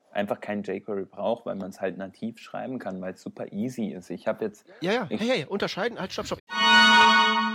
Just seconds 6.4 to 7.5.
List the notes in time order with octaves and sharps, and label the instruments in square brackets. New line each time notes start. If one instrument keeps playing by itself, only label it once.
[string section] A3 A#5 C#6 D#6 F#6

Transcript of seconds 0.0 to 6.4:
einfach kein jQuery braucht, weil man es halt nativ schreiben kann, weil es super easy ist. Ich habe jetzt ja ja hey, hey, unterscheiden halt stopp stopp.